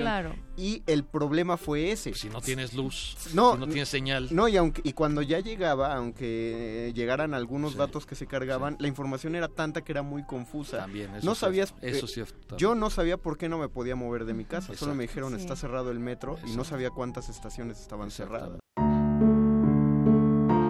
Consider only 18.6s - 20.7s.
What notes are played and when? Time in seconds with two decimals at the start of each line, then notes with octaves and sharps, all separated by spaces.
18.77 D2 A#5
19.21 A3
19.63 D3
20.06 A3
20.49 F3 A#5